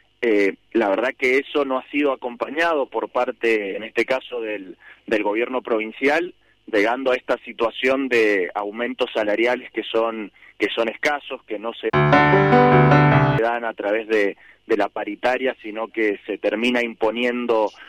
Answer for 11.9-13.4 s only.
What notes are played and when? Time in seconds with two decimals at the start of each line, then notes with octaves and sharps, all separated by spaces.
11.93 D2
12.13 D3
12.32 G3
12.52 B3
12.72 D2
12.91 D3
13.12 C2